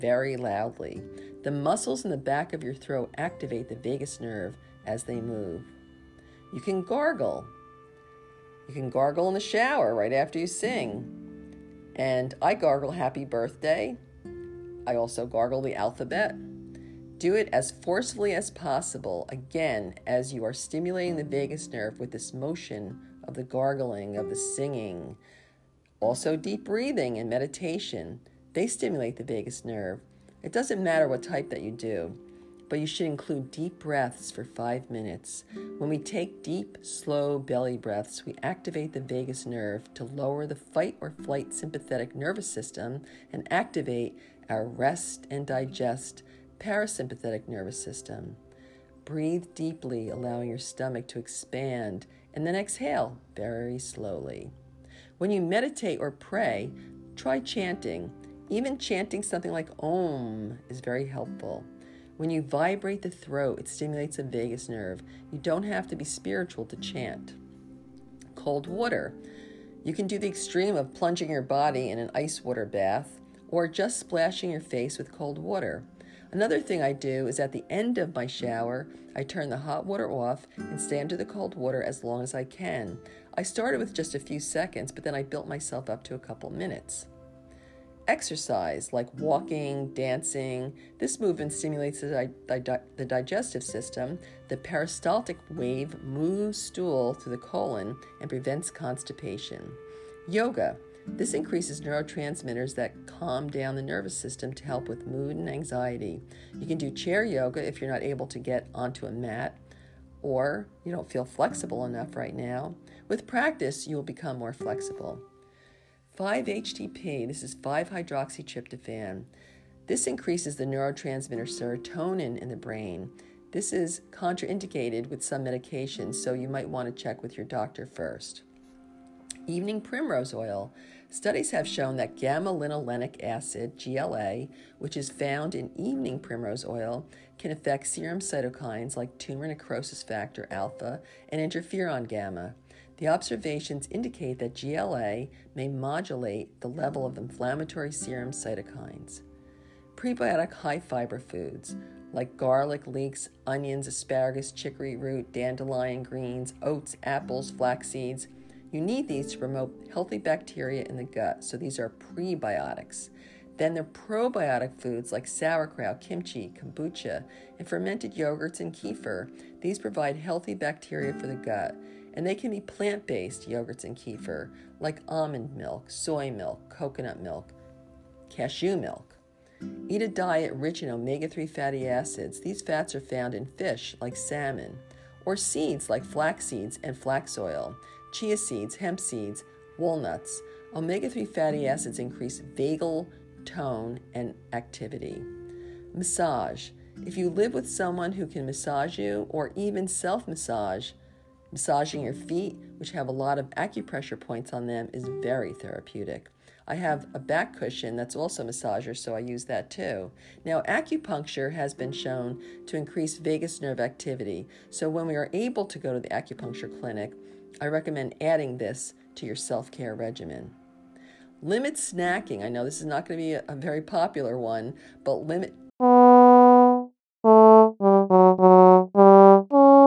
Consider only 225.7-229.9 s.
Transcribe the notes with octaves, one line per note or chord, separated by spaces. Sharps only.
B3
A3
G3
F#3
F#3
G3
C#4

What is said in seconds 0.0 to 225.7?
very loudly. The muscles in the back of your throat activate the vagus nerve as they move. You can gargle. You can gargle in the shower right after you sing. And I gargle happy birthday. I also gargle the alphabet. Do it as forcefully as possible, again, as you are stimulating the vagus nerve with this motion of the gargling, of the singing, also, deep breathing and meditation, they stimulate the vagus nerve. It doesn't matter what type that you do, but you should include deep breaths for five minutes. When we take deep, slow belly breaths, we activate the vagus nerve to lower the fight or flight sympathetic nervous system and activate our rest and digest parasympathetic nervous system. Breathe deeply, allowing your stomach to expand, and then exhale very slowly. When you meditate or pray, try chanting. Even chanting something like Om is very helpful. When you vibrate the throat, it stimulates the vagus nerve. You don't have to be spiritual to chant. Cold water. You can do the extreme of plunging your body in an ice water bath or just splashing your face with cold water. Another thing I do is at the end of my shower, I turn the hot water off and stay under the cold water as long as I can. I started with just a few seconds, but then I built myself up to a couple minutes. Exercise, like walking, dancing, this movement stimulates the, di- the digestive system. The peristaltic wave moves stool through the colon and prevents constipation. Yoga, this increases neurotransmitters that calm down the nervous system to help with mood and anxiety. You can do chair yoga if you're not able to get onto a mat or you don't feel flexible enough right now. With practice, you will become more flexible. 5-HTP, this is 5-hydroxytryptophan. This increases the neurotransmitter serotonin in the brain. This is contraindicated with some medications, so you might want to check with your doctor first. Evening primrose oil. Studies have shown that gamma linolenic acid, GLA, which is found in evening primrose oil, can affect serum cytokines like tumor necrosis factor alpha and interferon gamma. The observations indicate that GLA may modulate the level of inflammatory serum cytokines. Prebiotic high fiber foods like garlic, leeks, onions, asparagus, chicory root, dandelion greens, oats, apples, flax seeds you need these to promote healthy bacteria in the gut, so these are prebiotics. Then the probiotic foods like sauerkraut, kimchi, kombucha, and fermented yogurts and kefir. These provide healthy bacteria for the gut, and they can be plant based yogurts and kefir, like almond milk, soy milk, coconut milk, cashew milk. Eat a diet rich in omega 3 fatty acids. These fats are found in fish like salmon, or seeds like flax seeds and flax oil chia seeds, hemp seeds, walnuts. Omega 3 fatty acids increase vagal tone and activity. Massage. If you live with someone who can massage you or even self massage, Massaging your feet, which have a lot of acupressure points on them, is very therapeutic. I have a back cushion that's also a massager, so I use that too. Now, acupuncture has been shown to increase vagus nerve activity, so when we are able to go to the acupuncture clinic, I recommend adding this to your self care regimen. Limit snacking. I know this is not going to be a, a, very popular one, but limit